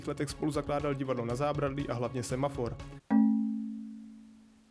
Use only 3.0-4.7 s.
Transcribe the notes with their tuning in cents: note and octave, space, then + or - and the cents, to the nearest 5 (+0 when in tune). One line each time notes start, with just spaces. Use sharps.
A3 +0 C#4 -30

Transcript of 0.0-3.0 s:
letech spolu zakládal divadlo na zábradlí a hlavně Semafor.